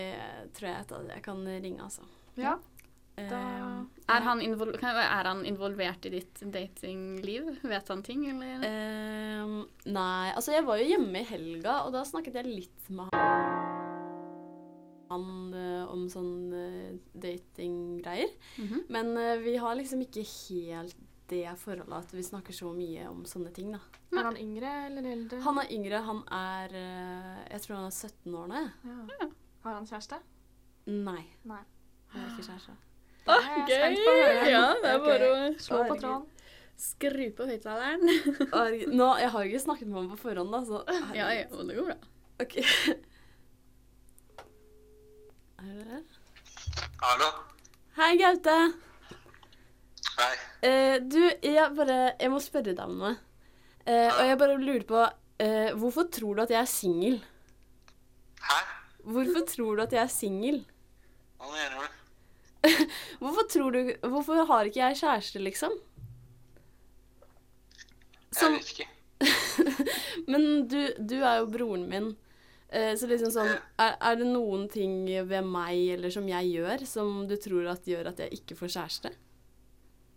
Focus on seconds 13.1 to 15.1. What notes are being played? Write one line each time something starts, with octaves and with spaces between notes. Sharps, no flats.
F3 C#4 D#4